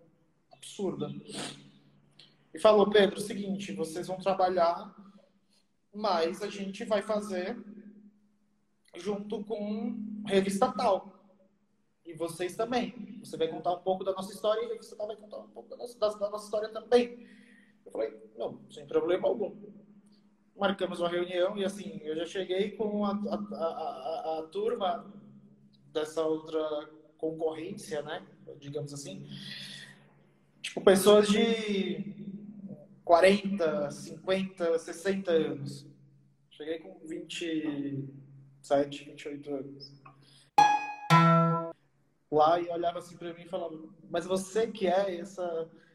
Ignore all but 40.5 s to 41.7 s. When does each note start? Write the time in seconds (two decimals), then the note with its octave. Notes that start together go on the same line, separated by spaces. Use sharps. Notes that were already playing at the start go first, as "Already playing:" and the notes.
40.58 G#5
41.10 E3